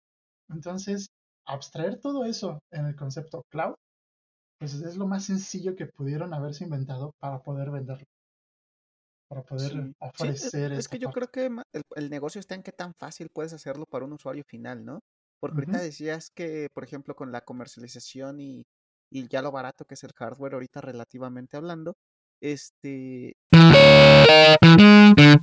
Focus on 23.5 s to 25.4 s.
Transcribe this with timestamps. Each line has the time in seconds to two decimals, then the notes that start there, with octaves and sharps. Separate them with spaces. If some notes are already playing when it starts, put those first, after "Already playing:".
23.54 E3
23.70 D2 C#5
24.25 A#4 D#5
24.63 E3
24.79 G#3
25.18 D3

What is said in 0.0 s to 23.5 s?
Entonces, abstraer todo eso en el concepto cloud, pues es lo más sencillo que pudieron haberse inventado para poder venderlo. Para poder ofrecer. es, que yo creo que el, el, negocio está en qué tan fácil puedes hacerlo para un usuario final, ¿no? Porque ahorita decías que, por ejemplo, con la comercialización y, y, ya lo barato que es el hardware, ahorita relativamente hablando, este,